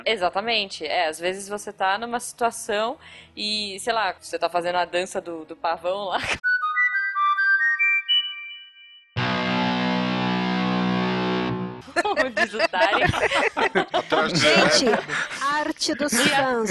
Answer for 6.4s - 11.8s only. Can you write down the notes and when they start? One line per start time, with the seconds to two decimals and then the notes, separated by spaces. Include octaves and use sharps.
6.44 F#6
6.62 D#6
6.76 B6
6.94 G6
7.15 D6
7.37 G6
7.59 A#6
7.79 D7
8.09 F#7
9.17 B1 B2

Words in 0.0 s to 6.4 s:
Exatamente, é, às vezes você tá numa situação e, sei lá, você tá fazendo a dança do, do pavão lá,